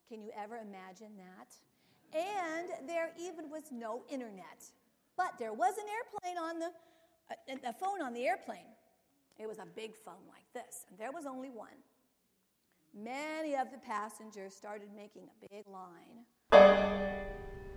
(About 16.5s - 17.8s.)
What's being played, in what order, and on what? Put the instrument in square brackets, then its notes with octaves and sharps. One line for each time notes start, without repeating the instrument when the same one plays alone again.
[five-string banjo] G3 G#4 D5 D#5 F#5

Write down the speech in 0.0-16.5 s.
Can you ever imagine that? And there even was no internet. But there was an airplane on the, a, a phone on the airplane. It was a big phone like this, and there was only one. Many of the passengers started making a big line